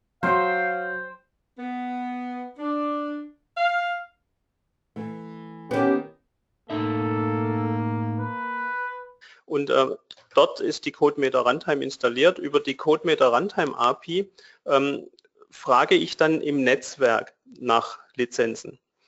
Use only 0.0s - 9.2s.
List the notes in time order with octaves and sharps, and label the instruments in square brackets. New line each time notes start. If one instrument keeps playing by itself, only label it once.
[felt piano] F#3 [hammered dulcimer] C5 G5 [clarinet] F5
[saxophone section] B3
D4
F5
[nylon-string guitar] E3 A3
[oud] D#3 B3 [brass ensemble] C#4 G4
[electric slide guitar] A2 D#4 E5 [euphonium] A#3 [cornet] A4
[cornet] B4